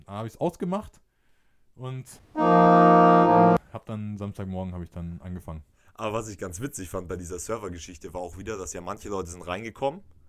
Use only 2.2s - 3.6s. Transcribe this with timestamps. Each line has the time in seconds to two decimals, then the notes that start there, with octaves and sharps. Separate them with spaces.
2.36 F3 A#3 D#4
3.26 A2 F3 A#3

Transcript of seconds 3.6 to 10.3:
habe dann Samstagmorgen habe ich dann angefangen. Aber was ich ganz witzig fand bei dieser Servergeschichte war auch wieder, dass ja manche Leute sind reingekommen